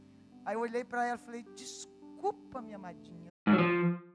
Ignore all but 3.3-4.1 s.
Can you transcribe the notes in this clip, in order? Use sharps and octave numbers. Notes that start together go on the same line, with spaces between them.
G#2
F#3
F3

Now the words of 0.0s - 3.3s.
Aí eu olhei para ela e falei, desculpa, minha amadinha.